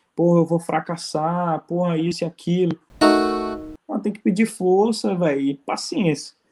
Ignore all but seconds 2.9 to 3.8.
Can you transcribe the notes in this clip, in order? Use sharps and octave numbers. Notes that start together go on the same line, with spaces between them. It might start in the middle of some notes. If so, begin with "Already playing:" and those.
A3 D#4 F#4 A#4 D#5 F#5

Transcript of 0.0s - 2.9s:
porra, eu vou fracassar, porra, isso e aquilo.